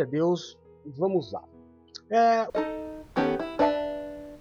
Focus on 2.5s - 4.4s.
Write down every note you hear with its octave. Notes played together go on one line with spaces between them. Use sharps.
D#4 A4 D#5
D#3 B3 C#4 G4 A4
E4
D4 B4 E5 A5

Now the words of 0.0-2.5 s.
a Deus, vamos lá. É,